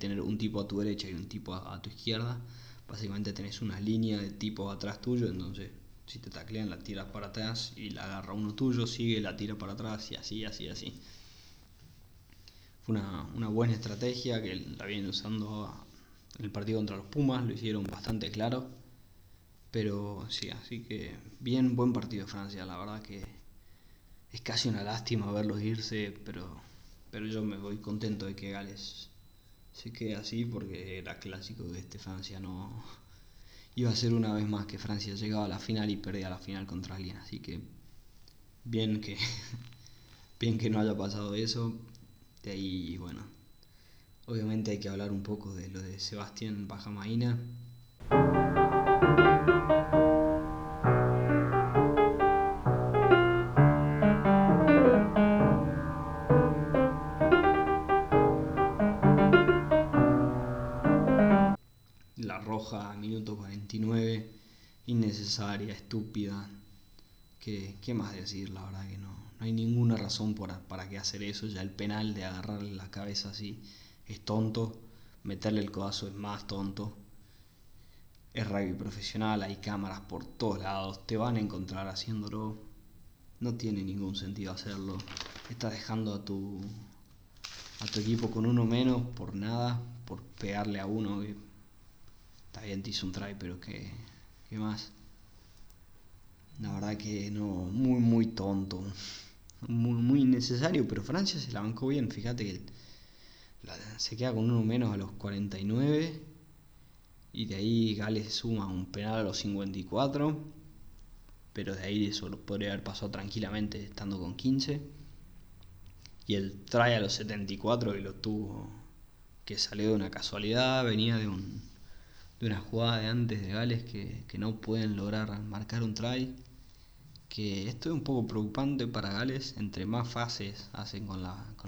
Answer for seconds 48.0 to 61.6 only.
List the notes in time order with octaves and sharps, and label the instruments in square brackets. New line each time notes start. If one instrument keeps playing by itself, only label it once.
[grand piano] F1 F2 D3 G#4
G4
G4
G4
G4
D#2 F4
D3
F4
G4
F4
D#4
D#2 D#3 D#4
B1 B2
D4
G4
D2 D3 G#4
G#4
G4
B1 B2
G#4
G4
F4
D2 D3
G#3
G3
F1 F2 D#3
D#4
D4
C4
B3
G#3
G#3
F1 D#2 D3
D#2 D3 B3
C4
D#2 D#4
D#3
F4
G4
G4
G4
G4
F1 D#2 D#3 G#4
G4
G#3
D2 D3 G3
G3
F4
F4
D#4
C2 B2 D4
G#1 G#2 D#3 D4
C4
G#3
G3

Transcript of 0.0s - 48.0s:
tener un tipo a tu derecha y un tipo a tu izquierda, básicamente tenés una línea de tipo atrás tuyo, entonces si te taclean, la tiras para atrás y la agarra uno tuyo, sigue, la tira para atrás y así, así, así. Fue una, buena estrategia que la vienen usando en el partido contra los Pumas, lo hicieron bastante claro. Pero sí, así que bien, buen partido de Francia, la verdad que es casi una lástima verlos irse, pero, pero yo me voy contento de que Gales se quede así porque era clásico que este Francia no, iba a ser una vez más que Francia llegaba a la final y perdía la final contra alguien. Así que bien que, bien que no haya pasado eso. De ahí, bueno, obviamente hay que hablar un poco de lo de Sebastián Bajamaina.